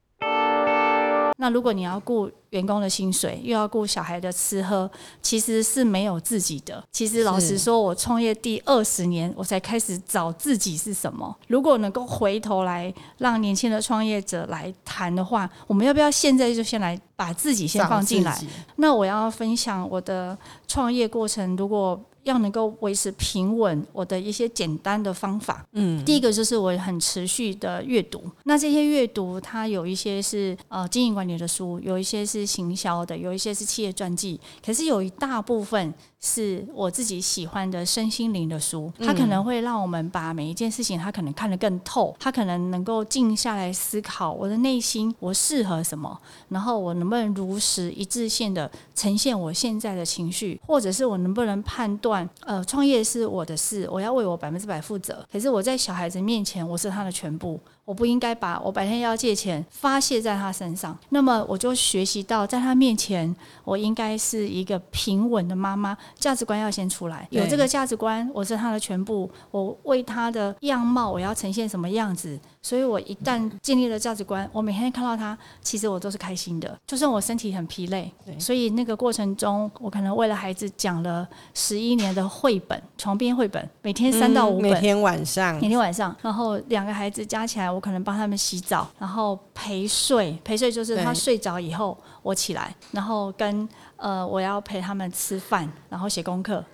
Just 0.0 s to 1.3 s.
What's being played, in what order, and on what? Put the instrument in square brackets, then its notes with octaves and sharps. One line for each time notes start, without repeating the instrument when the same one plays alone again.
[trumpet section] A#3 D4 G4 D5 [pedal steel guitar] A4
[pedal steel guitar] A4